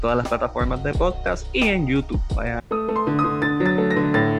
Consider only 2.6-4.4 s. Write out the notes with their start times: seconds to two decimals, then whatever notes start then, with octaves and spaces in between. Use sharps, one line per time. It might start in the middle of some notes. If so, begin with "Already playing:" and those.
2.71 A3 D#6
2.88 A3
2.96 C6
3.07 D3
3.19 D#6
3.24 D3
3.42 D3 A6
3.60 F#3
3.66 A6
3.78 A3
3.90 A#6
3.96 D3
4.14 A2 A6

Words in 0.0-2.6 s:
todas las plataformas de podcast y en YouTube. Vayan